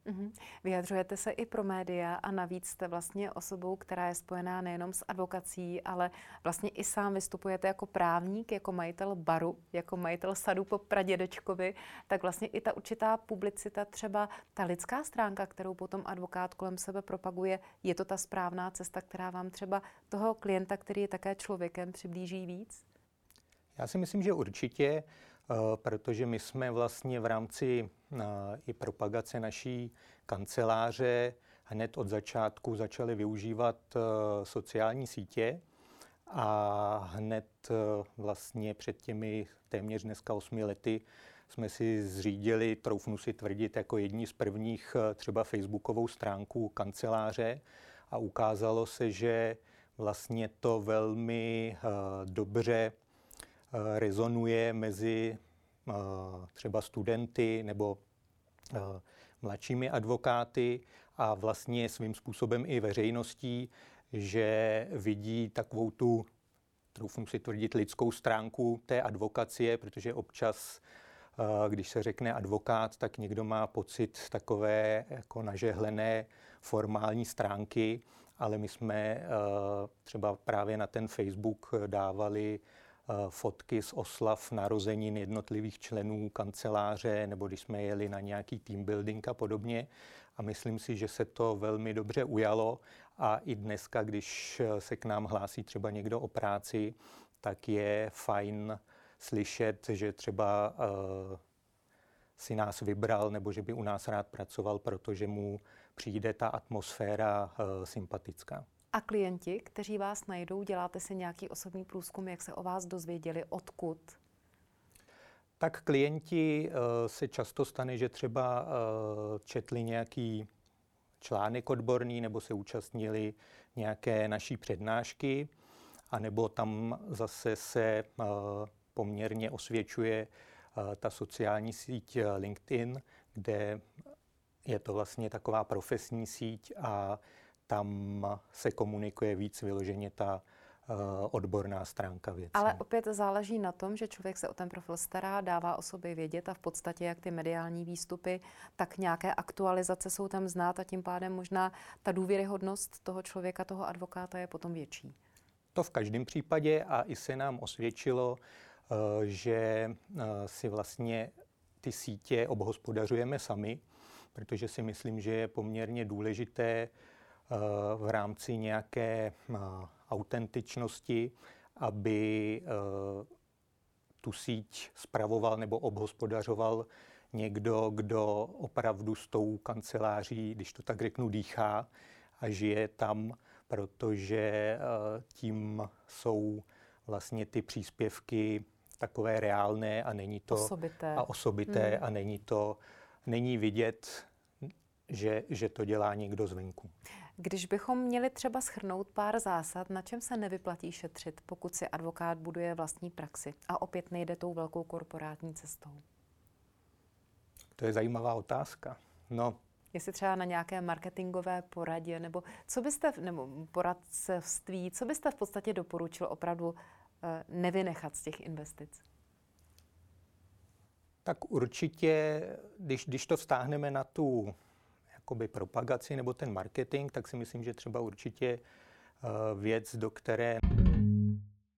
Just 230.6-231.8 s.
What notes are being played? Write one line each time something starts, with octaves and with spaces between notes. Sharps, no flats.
F3
A2
F#3
D#3
G#2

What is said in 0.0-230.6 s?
Mm-hmm. Vyjadřujete se i pro média a navíc jste vlastně osobou, která je spojená nejenom s advokací, ale vlastně i sám vystupujete jako právník, jako majitel baru, jako majitel sadu po pradědečkovi, tak vlastně i ta určitá publicita, třeba ta lidská stránka, kterou potom advokát kolem sebe propaguje, je to ta správná cesta, která vám třeba toho klienta, který je také člověkem, přiblíží víc? Já si myslím, že určitě. Eh, protože my jsme vlastně v rámci eh, i propagace naší kanceláře hned od začátku začali využívat eh, sociální sítě a hned vlastně před těmi téměř dneska osmi lety jsme si zřídili, troufnu si tvrdit, jako jední z prvních třeba facebookovou stránku kanceláře a ukázalo se, že vlastně to velmi dobře Eh, rezonuje mezi eh, třeba studenty nebo eh, mladšími advokáty a vlastně svým způsobem i veřejností, že vidí takovou tu, troufnu si tvrdit, lidskou stránku té advokacie, protože občas, když se řekne advokát, tak někdo má pocit takové jako nažehlené formální stránky, ale my jsme třeba právě na ten Facebook dávali fotky z oslav narozenin jednotlivých členů kanceláře, nebo když jsme jeli na nějaký team building a podobně. A myslím si, že se to velmi dobře ujalo a i dneska, když se k nám hlásí třeba někdo o práci, tak je fajn slyšet, že třeba uh, si nás vybral nebo že by u nás rád pracoval, protože mu přijde ta atmosféra sympatická. A klienti, kteří vás najdou, děláte si nějaký osobní průzkum, jak se o vás dozvěděli, odkud? Tak klienti uh, se často stane, že třeba uh, četli nějaký článek odborný nebo se účastnili nějaké naší přednášky, anebo tam zase se uh, poměrně osvědčuje uh, ta sociální síť LinkedIn, kde je to vlastně taková profesní síť a tam se komunikuje víc vyloženě ta uh, odborná stránka věci. Ale opět záleží na tom, že člověk se o ten profil stará, dává o sobě vědět a v podstatě jak ty mediální výstupy, tak nějaké aktualizace jsou tam znát a tím pádem možná ta důvěryhodnost toho člověka, toho advokáta je potom větší. To v každém případě a i se nám osvědčilo, uh, že uh, si vlastně ty sítě obhospodařujeme sami, protože si myslím, že je poměrně důležité Eh, v rámci nějaké eh, autentičnosti, aby eh, tu síť spravoval nebo obhospodařoval někdo, kdo opravdu s tou kanceláří, když to tak řeknu, dýchá a žije tam, protože tím jsou vlastně ty příspěvky takové reálné a není to osobité, a, osobité hmm. a není to není vidět že, že to dělá někdo zvenku. Když bychom měli třeba schrnout pár zásad, na čem se nevyplatí šetřit, pokud si advokát buduje vlastní praxi a opět nejde tou velkou korporátní cestou? To je zajímavá otázka. No, Jestli třeba na nějaké marketingové poradě, nebo co byste, nebo poradcovství, co byste v podstatě doporučil opravdu eh, nevynechat z těch investic? Tak určitě, když, když to vztáhneme na tu jakoby propagaci nebo ten marketing, tak si myslím, že třeba určitě eh, věc, do které